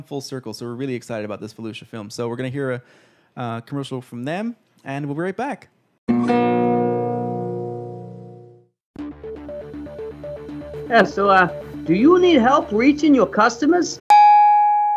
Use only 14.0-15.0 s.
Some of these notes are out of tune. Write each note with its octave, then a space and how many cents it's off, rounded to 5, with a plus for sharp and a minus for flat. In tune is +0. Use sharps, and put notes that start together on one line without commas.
G#5 +5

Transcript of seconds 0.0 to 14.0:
full circle. So we're really excited about this Felucia film. So we're going to hear a uh, commercial from them and we'll be right back. Yeah. So, uh, do you need help reaching your customers?